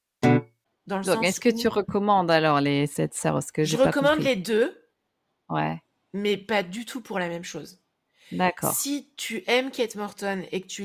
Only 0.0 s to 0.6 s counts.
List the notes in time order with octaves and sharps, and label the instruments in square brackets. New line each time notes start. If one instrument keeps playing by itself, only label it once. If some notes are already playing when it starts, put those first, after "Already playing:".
[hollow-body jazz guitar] B2 D3